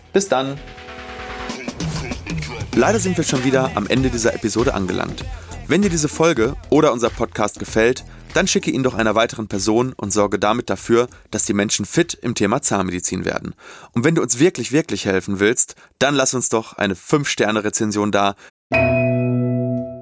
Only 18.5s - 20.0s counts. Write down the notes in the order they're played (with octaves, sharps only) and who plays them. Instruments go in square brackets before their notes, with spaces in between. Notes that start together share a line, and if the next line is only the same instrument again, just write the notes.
[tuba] B2 [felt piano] E5 D#7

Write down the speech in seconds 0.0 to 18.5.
Bis dann! Leider sind wir schon wieder am Ende dieser Episode angelangt. Wenn dir diese Folge oder unser Podcast gefällt, dann schicke ihn doch einer weiteren Person und sorge damit dafür, dass die Menschen fit im Thema Zahnmedizin werden. Und wenn du uns wirklich, wirklich helfen willst, dann lass uns doch eine 5-Sterne-Rezension da,